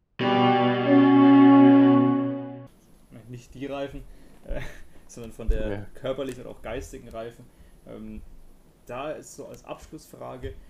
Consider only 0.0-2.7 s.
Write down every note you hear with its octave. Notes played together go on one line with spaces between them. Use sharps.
B2 G3
C#4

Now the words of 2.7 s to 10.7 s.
nicht die Reifen, äh, sondern von der ja. körperlichen und auch geistigen Reifen, ähm, da ist so als Abschlussfrage,